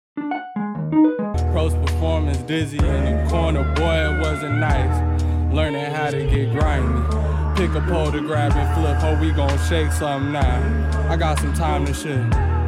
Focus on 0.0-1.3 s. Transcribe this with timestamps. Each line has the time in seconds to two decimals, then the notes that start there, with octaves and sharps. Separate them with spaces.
0.17 D4
0.31 F#5
0.56 G#3
0.75 D#2
0.92 D#4
1.04 B4
1.19 G#3